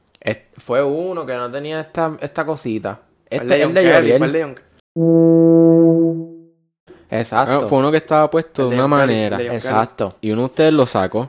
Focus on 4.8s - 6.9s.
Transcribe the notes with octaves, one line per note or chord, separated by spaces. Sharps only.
E3